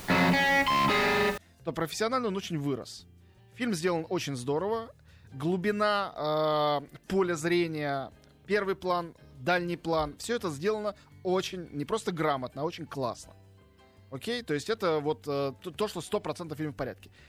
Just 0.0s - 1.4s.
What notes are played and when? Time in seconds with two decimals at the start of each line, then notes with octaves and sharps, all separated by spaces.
0.10 F2 F#3
0.33 C#4
0.68 C#2 C6
0.90 G3 G#4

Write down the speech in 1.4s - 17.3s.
то профессионально он очень вырос. Фильм сделан очень здорово. Глубина э, поля зрения, первый план, дальний план, все это сделано очень, не просто грамотно, а очень классно. Окей? То есть это вот э, то, то, что 100% фильм в порядке.